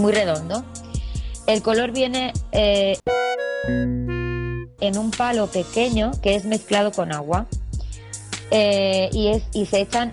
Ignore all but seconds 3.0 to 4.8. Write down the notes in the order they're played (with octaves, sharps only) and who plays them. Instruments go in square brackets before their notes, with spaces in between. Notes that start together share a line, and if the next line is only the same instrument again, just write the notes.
[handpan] B4 F5 [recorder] F#5
[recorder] C#5
[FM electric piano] B1 B2
[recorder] F4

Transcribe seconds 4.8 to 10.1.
en un palo pequeño que es mezclado con agua y se echan,